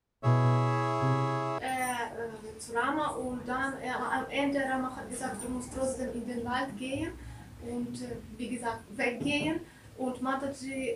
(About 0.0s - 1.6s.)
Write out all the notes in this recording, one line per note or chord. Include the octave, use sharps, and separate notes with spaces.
B2 E4 G#4 C#5 E5
C3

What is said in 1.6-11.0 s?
äh, zu Rama und dann äh, am Ende Rama hat gesagt, du musst trotzdem in den Wald gehen und äh, wie gesagt weggehen. Und Mataji,